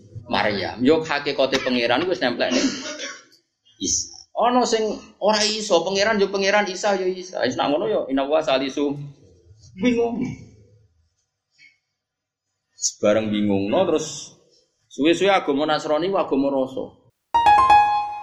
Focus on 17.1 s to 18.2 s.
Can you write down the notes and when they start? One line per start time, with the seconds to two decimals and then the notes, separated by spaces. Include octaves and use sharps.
17.34 A#5
17.46 G#5
17.58 C6
17.70 G#5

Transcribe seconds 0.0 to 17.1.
Maryam. Yok hakikate pangeran wis nemplek nih. Isa. Ono sing ora iso pangeran yo pangeran Isa yo Isa. Wis nak ngono yo inna wa salisu. Bingung. Sebarang bingung no terus suwe-suwe agama Nasrani ku agama rasa.